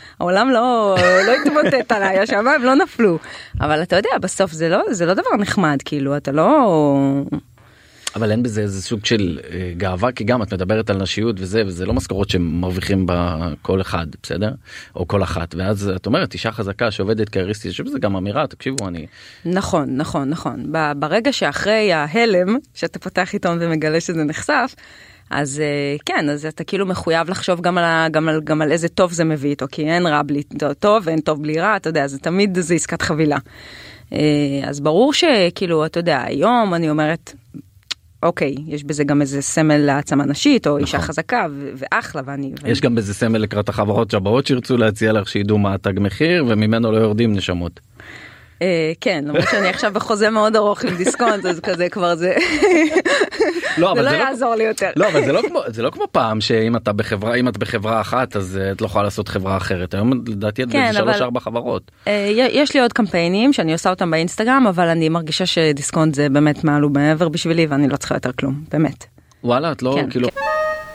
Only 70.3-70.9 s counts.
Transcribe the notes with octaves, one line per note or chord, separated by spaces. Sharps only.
C#5
A5
D#5